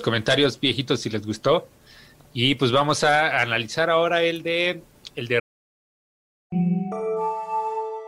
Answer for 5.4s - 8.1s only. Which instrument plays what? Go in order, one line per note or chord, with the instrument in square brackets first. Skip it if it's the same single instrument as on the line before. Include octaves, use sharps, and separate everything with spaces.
[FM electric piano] F3 G3 [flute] F#5
[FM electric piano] A4 E5 D6
[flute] A5